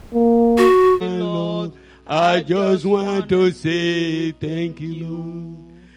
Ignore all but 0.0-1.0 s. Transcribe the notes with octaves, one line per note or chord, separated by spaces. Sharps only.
A#3
F#4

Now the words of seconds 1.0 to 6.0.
Lord. I just want to say thank you, Lord.